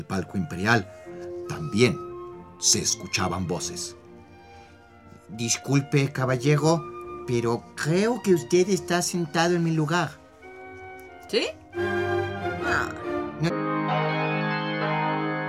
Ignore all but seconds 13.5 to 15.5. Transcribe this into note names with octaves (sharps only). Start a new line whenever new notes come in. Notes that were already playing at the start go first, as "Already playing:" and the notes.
Already playing: D#3 G#3 C4 D#4 C#6
D#3 G#3 C4 D#4 F#5
G#5
A5
A5
C6
D#3 G#3 C4 D#4 G#5